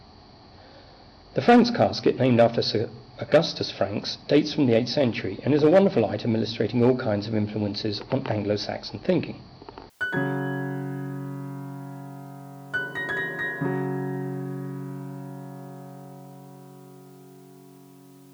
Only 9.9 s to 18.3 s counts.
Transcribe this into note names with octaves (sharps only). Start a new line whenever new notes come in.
F#6
C#3 F#3 G#6
F#6
A#6
G#6
A#6
A#6
C#3 F#3